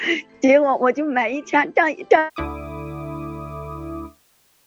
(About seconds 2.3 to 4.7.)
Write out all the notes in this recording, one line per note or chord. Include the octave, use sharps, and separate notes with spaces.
D2 D3 E4 D6 D#6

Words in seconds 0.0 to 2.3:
结果我就每一天这样